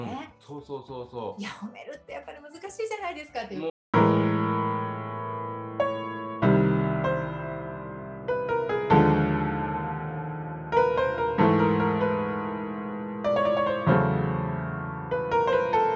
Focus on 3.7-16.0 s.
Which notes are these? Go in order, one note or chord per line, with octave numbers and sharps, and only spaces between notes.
A2 E3 G#3 A#4
C#5
C2 C3 D#3 G3
C5
B4
A#4
G#4
D#2 D3 F3 G#3 A4
A#4
B4
C5
A#4
G#2 E3 A3 A4
A#4
A#4
B4
D5
C#5
D5
C#5
C5
E2 C#3 F#3 A3 C5
B4
A#4
C5
B4
A4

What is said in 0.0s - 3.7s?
ね、そうそうそうそいや褒めるってやっぱり難しいじゃないですかっていうう。